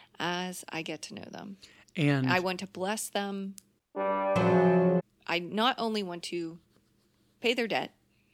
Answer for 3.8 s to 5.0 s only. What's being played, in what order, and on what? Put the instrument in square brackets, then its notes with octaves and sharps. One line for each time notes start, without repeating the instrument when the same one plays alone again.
[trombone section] G2 G3 D4
[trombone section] F#2 C#3 [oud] F3 F#3 C5